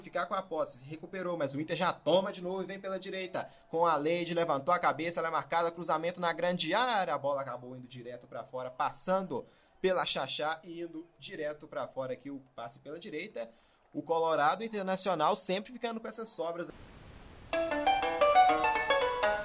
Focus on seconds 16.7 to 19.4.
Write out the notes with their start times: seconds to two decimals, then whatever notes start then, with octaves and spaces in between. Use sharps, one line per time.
17.53 E4
17.71 D4
17.87 G5
18.02 E3
18.21 D5
18.35 F#5
18.49 D#3
18.64 A5
18.75 A4
18.90 C#5
19.01 B4
19.23 G#3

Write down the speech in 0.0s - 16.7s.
ficar com a posse. Se recuperou, mas o Inter já toma de novo e vem pela direita. Com a Leide, levantou a cabeça, ela é marcada, cruzamento na grande área. A bola acabou indo direto para fora, passando pela Xaxá e indo direto para fora aqui o passe pela direita o Colorado Internacional sempre ficando com essas sobras